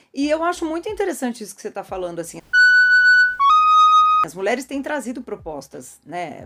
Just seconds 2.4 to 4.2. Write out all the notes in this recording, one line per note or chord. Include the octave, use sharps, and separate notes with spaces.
F#6
C#6
D#6